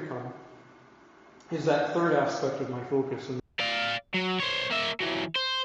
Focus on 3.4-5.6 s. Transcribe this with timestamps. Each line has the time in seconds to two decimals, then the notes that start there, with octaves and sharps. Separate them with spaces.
3.60 D5 F5
4.14 F#3
4.40 C5 C#5
4.71 A#3 E5
5.00 E3 F#3
5.35 C5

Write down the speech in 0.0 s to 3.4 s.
to come, is that third aspect of my focus, and